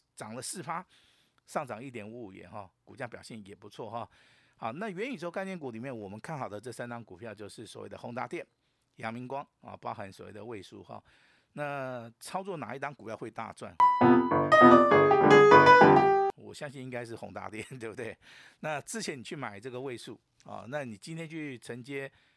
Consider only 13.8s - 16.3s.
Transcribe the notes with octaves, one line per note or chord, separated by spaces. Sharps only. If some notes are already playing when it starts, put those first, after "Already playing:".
Already playing: B5
F2 C3 F3 B3
G1
D#5
F2 C3 F3 B3
D5
G1 G#4
G4
F2 D3 G3
G#4
G1 B4
B4
F2 D3 G3 G4
G4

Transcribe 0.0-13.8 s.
涨了四趴，上涨一点五五元哈，股价表现也不错哈。好，那元宇宙概念股里面，我们看好的这三张股票就是所谓的宏达电、阳明光啊，包含所谓的位数哈。那操作哪一档股票会大赚？